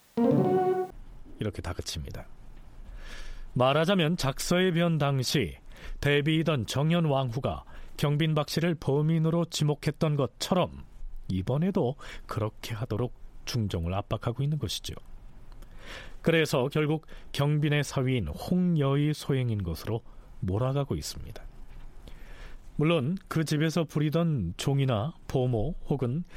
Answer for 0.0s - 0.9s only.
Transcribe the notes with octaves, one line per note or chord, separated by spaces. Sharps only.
A#3
C4
D3
F#3
F#4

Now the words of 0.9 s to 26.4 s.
이렇게 다그칩니다. 말하자면 작서의 변 당시 대비이던 정현 왕후가 경빈 박 씨를 범인으로 지목했던 것처럼 이번에도 그렇게 하도록 중종을 압박하고 있는 것이죠. 그래서 결국 경빈의 사위인 홍여의 소행인 것으로 몰아가고 있습니다. 물론 그 집에서 부리던 종이나 보모 혹은